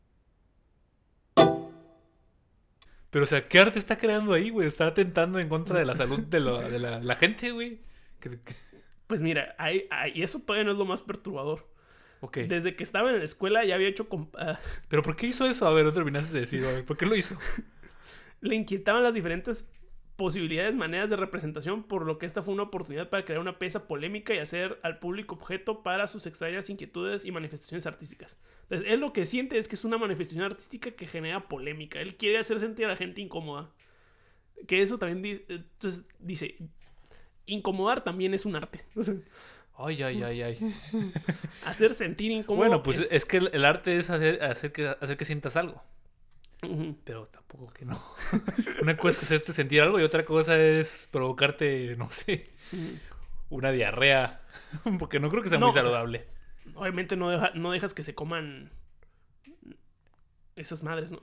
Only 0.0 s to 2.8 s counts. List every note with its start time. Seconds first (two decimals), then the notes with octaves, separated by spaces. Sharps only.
1.37 C3 E3 G4 B4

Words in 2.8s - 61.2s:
Pero, o sea, ¿qué arte está creando ahí, güey? Está atentando en contra de la salud de, lo- de la, la gente, güey. Pues mira, ahí, ahí- y eso todavía no es lo más perturbador. Ok. Desde que estaba en la escuela ya había hecho... ah, ¿Pero por qué hizo eso? A ver, no terminaste de decir, a ver, ¿por qué lo hizo? le inquietaban las diferentes posibilidades, maneras de representación, por lo que esta fue una oportunidad para crear una pieza polémica y hacer al público objeto para sus extrañas inquietudes y manifestaciones artísticas. Entonces, él lo que siente es que es una manifestación artística que genera polémica. Él quiere hacer sentir a la gente incómoda. Que eso también dice, entonces dice, incomodar también es un arte. O sea, Ay, ay, ay, ay. hacer sentir incómodo. Bueno, pues es- es que el, el arte es hacer, hacer, que, hacer que sientas algo. Pero tampoco que no. Una cosa es hacerte sentir algo y otra cosa es provocarte, no sé, una diarrea. Porque no creo que sea No, muy o sea, saludable. Obviamente no, deja- no dejas que se coman esas madres, ¿no?